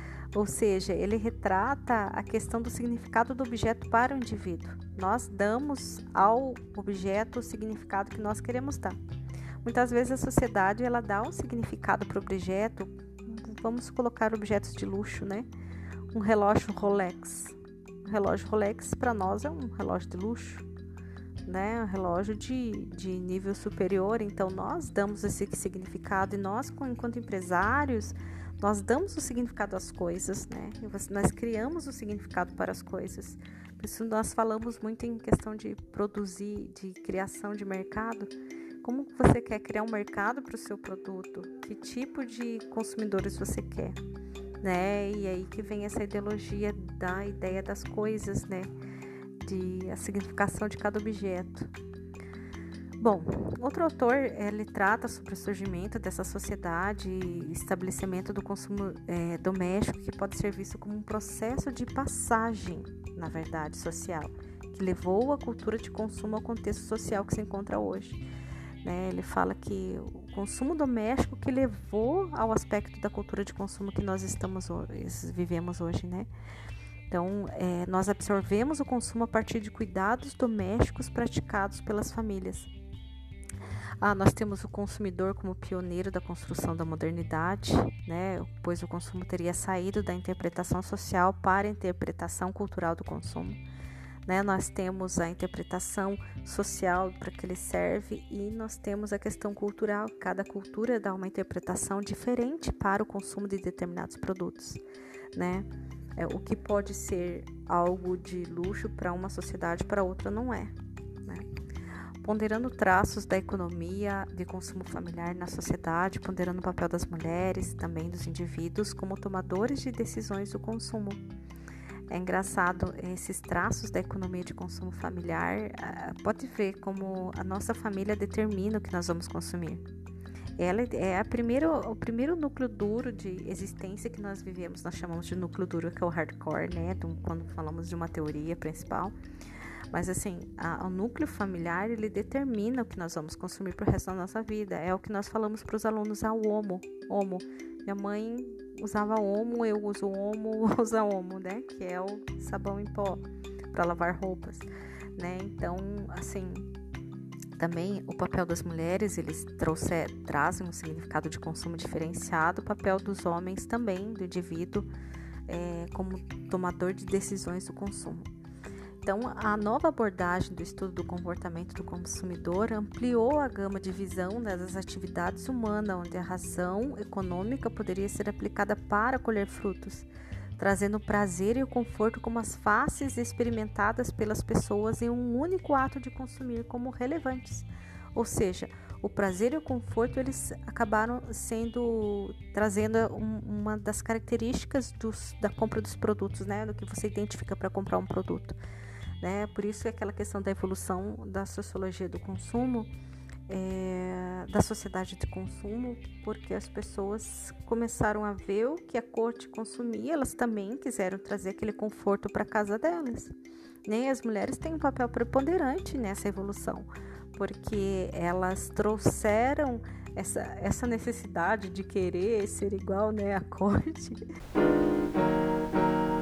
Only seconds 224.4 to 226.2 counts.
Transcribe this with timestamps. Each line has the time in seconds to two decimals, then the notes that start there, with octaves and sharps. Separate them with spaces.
224.55 D#3 G#3 B3 D4 F4
225.14 D#3 F#3 A#3
225.73 D#3 F#3 A#3